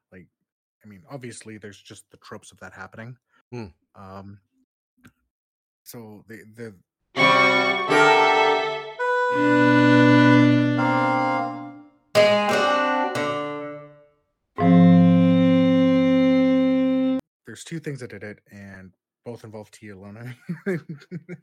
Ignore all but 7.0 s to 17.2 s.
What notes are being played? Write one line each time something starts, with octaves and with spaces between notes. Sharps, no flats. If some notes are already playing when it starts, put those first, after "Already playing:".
C3 G3 F#4 C#6
D3 G4 A4 A#4 E5
B4
B2 D4
A#3 C4 F5
G#3 G#4
C4 D4 F#4
D3
G#2 F3 C4